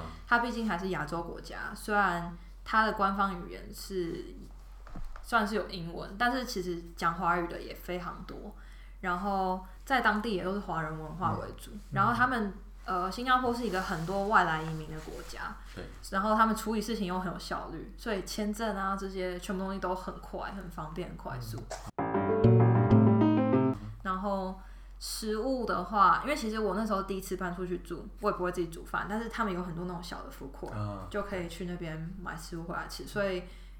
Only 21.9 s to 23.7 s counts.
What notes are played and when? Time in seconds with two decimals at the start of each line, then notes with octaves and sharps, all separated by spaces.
21.99 A1
22.14 G2
22.28 A3
22.44 A#2 F#3
22.60 A1
22.75 G2
22.90 A2 C3
23.07 G3
23.21 D#4
23.37 C4
23.53 C3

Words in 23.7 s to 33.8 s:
然后 食物的话，因为其实我那时候第一次搬出去住，我也不会自己煮饭，但是他们有很多那种小的 food court，、嗯、就可以去那边买食物回来吃，所以。